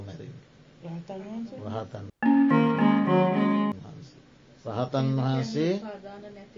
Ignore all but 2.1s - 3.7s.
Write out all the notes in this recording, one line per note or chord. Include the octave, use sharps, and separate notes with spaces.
A#3 C#4
D#3 A#3
G#3 A#3 C#4
D#3 F#3
G#3 A#3 C#4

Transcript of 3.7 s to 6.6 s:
වහන්සේ. රහතන් වහන්සේ.